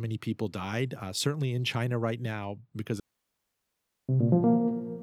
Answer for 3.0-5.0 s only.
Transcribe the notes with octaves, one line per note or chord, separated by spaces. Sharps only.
C3
A#2
F3
A#3